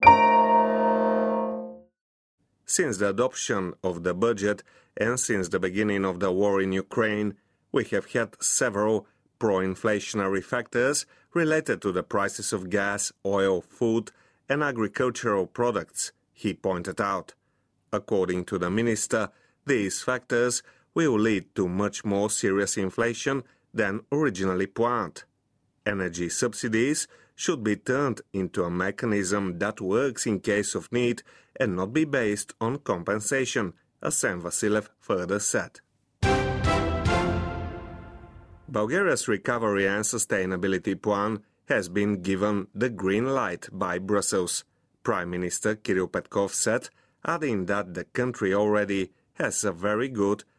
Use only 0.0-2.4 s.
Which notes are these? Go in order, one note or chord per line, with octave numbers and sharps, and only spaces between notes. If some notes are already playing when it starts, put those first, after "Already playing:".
D#2 F3 A3 A#5 D7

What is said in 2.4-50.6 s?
Since the adoption of the budget and since the beginning of the war in Ukraine, we have had several pro inflationary factors related to the prices of gas, oil, food, and agricultural products, he pointed out. According to the minister, these factors will lead to much more serious inflation than originally planned. Energy subsidies should be turned into a mechanism that works in case of need and not be based on compensation, Asen Vasilev further said. Bulgaria's recovery and sustainability plan has been given the green light by Brussels, Prime Minister Kirill Petkov said, adding that the country already has a very good